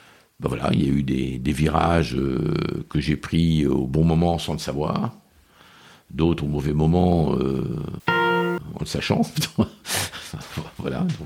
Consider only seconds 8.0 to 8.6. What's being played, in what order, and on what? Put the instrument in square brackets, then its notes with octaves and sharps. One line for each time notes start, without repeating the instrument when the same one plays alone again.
[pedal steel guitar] F3 A#4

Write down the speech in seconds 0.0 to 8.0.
ben voilà, il y a eu des, virages euh, que j'ai pris au bon moment sans le savoir, d'autres au mauvais moment euh,